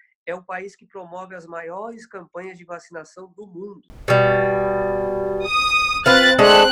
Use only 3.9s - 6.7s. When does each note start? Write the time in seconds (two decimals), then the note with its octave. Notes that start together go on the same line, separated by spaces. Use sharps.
4.08 B2 G3
5.46 D#6
6.06 C4 F4 B4 F5 F#6 A6
6.39 G#3 A3 C4 D4 F#6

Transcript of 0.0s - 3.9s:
é o país que promove as maiores campanhas de vacinação do mundo.